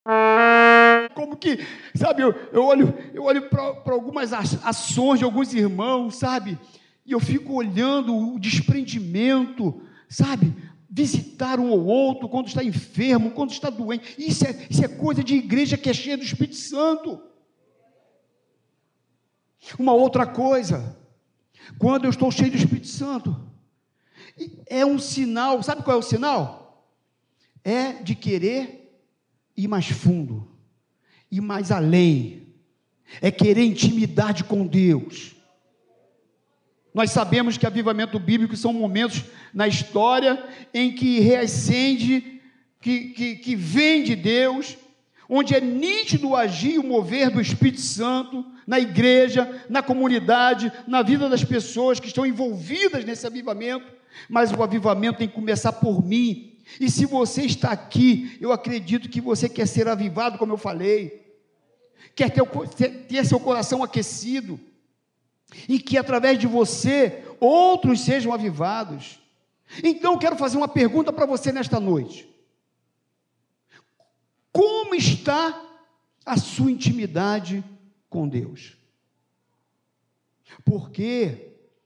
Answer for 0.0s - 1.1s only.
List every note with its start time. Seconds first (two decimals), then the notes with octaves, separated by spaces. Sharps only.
0.08 A3
0.37 A#3